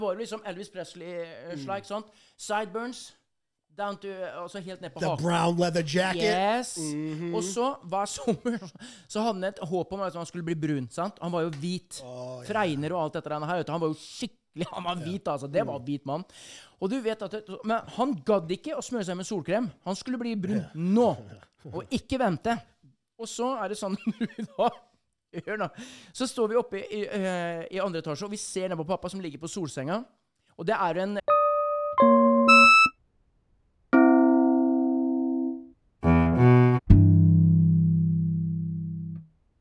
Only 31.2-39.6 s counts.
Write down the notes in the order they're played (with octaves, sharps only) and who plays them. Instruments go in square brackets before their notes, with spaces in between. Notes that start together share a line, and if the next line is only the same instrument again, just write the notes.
[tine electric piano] D5 D#6
A#3 C#5 C6
[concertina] E6
[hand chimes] C4 E4
[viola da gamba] E2
B2
[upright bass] G2 E3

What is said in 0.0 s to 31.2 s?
var liksom Elvis Presley-slag. sant? Sideburns. Down to, altså helt ned på The haken. brown leather jacket. Yes. Mhm. Og så hver sommer så hadde han et håp om at han skulle bli brun. sant? Han var jo hvit. Fregner og alt dette der her. Han var jo skikkelig Han var hvit, altså. Det var hvit mann. Og du vet at det, Men han gadd ikke å smøre seg med solkrem. Han skulle bli brun nå. Og ikke vente. Og så er det sånn da Hør nå. Så står vi oppe i, i, i andre etasje, og vi ser ned på pappa som ligger på solsenga. Og det er jo en